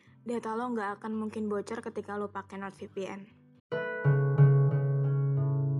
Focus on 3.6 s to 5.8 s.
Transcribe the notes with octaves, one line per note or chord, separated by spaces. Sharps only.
A3 B4
C#3
C#3
C#3
C#4
A2